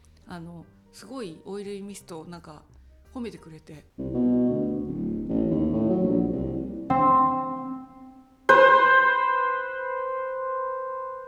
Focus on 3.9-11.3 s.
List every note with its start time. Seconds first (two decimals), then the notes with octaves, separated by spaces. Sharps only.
3.98 C2
4.14 B2
4.49 D2
4.87 D1
5.29 A1
5.51 D#2
5.73 A2
5.90 F#3
6.02 A#1
6.32 C2
6.90 C4
8.49 B4 C5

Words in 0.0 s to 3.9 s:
あのすごいオイルミストをなんか褒めてくれて。